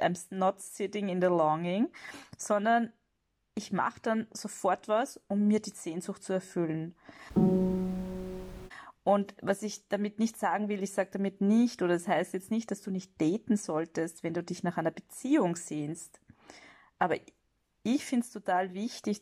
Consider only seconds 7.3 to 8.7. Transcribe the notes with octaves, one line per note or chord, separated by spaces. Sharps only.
F#3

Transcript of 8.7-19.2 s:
Und was ich damit nicht sagen will, ich sage damit nicht, oder das heißt jetzt nicht, dass du nicht daten solltest, wenn du dich nach einer Beziehung sehnst. Aber ich finde es total wichtig,